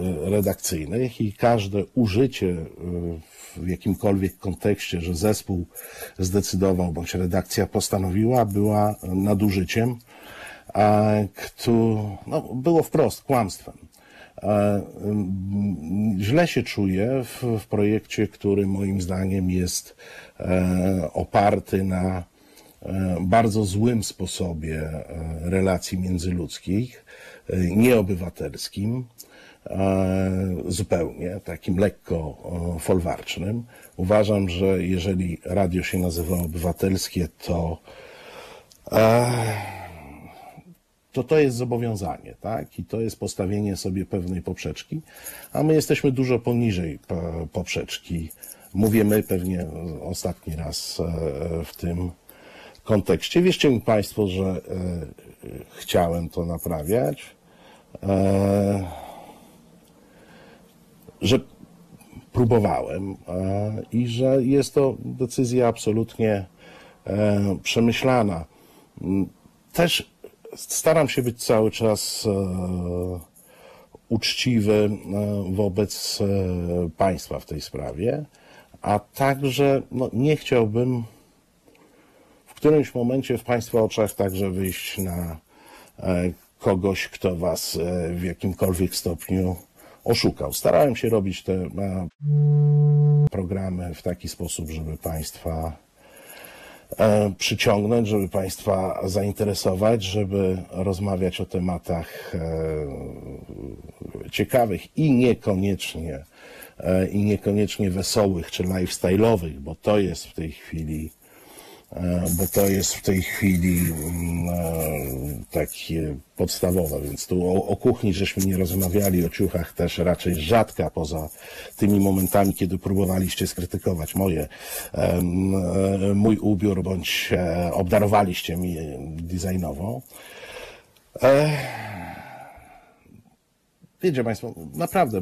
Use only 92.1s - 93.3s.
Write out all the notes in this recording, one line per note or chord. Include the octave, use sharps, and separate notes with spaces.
D3